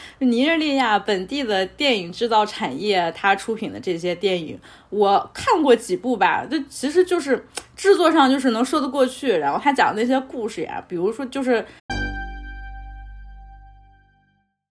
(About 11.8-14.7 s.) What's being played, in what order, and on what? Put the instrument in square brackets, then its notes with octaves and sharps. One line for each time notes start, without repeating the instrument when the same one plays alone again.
[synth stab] G1 G5 G6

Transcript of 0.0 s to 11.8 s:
尼日利亚本地的电影制造产业，它出品的这些电影，我看过几部吧，这其实就是制作上就是能说得过去，然后他讲的那些故事呀，比如说就是